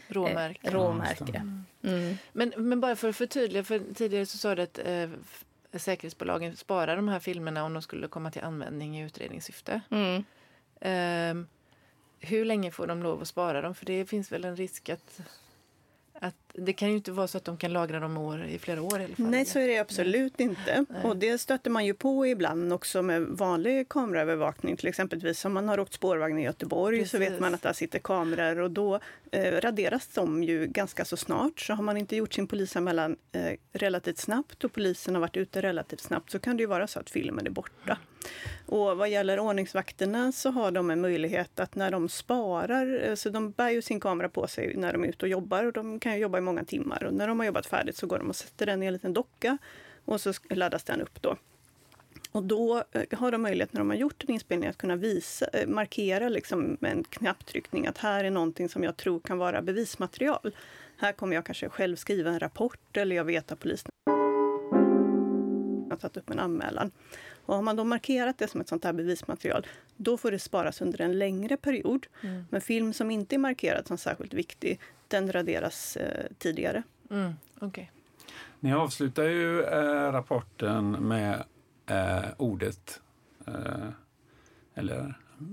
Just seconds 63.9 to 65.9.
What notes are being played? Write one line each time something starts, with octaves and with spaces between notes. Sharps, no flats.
D4 G#4 B5
G#3 C4 C#4 F4 G4